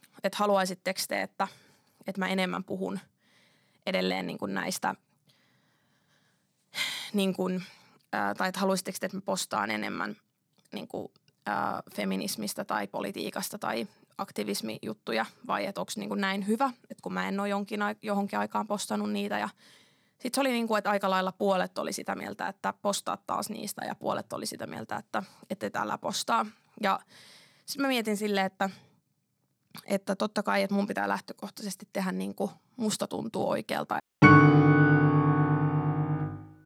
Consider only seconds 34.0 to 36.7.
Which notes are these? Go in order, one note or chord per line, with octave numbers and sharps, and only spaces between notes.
G#1 D3 C#6 F#6 C#7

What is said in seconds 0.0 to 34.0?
että haluaisitteko te, että, että mä enemmän puhun edelleen niin kuin näistä, niin kuin, ää, tai että haluaisitteko te, että mä postaan enemmän niin kuin, ää, feminismistä tai politiikasta tai aktivismijuttuja vai että onko niin näin hyvä, että kun mä en ole jonkin, johonkin aikaan postannut niitä ja sitten se oli niin kuin, että aika lailla puolet oli sitä mieltä, että postaa taas niistä ja puolet oli sitä mieltä, että ette täällä postaa. Ja sitten mä mietin silleen, että, että totta kai, että mun pitää lähtökohtaisesti tehdä niin kuin musta tuntuu oikealta.